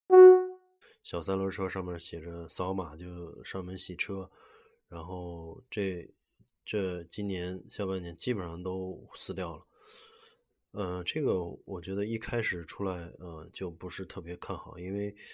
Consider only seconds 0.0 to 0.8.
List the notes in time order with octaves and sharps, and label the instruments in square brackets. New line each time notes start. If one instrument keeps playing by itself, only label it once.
[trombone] F#4